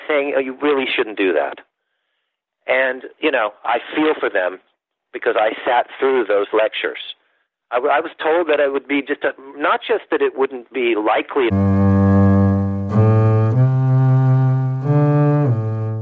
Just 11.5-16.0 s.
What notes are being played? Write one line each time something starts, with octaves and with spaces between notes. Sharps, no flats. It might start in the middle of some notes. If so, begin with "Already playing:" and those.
Already playing: G2
A2
C3
D3
A2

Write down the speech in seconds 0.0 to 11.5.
saying, oh, you really shouldn't do that. And, you know, I feel for them because I sat through those lectures. I, I was told that it would be just a, not just that it wouldn't be likely